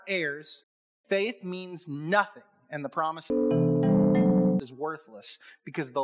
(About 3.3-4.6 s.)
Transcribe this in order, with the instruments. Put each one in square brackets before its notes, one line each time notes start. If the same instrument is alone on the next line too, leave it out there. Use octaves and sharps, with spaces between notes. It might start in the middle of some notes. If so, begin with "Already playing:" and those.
Already playing: [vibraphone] B3 D4 A4 C5
[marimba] C3 E3
[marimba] E3 G3 [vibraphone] B3 D4 A4 C5
[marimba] F#3 A3